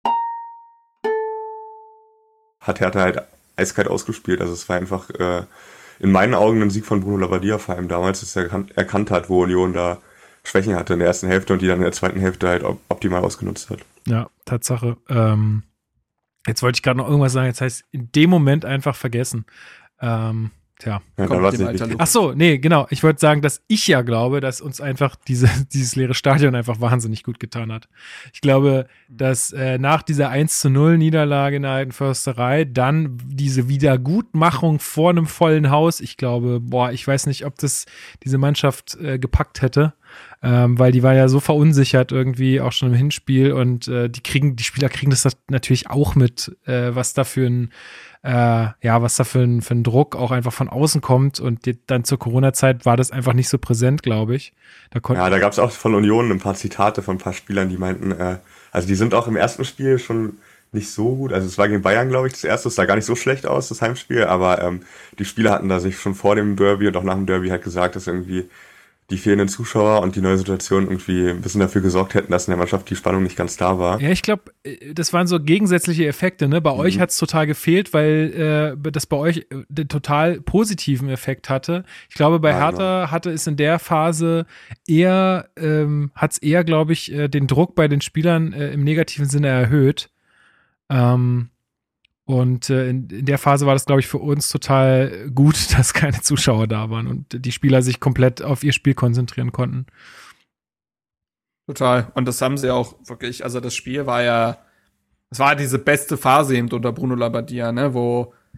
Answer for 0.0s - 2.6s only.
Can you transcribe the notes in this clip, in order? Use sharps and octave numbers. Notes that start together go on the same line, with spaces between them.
A#5
A4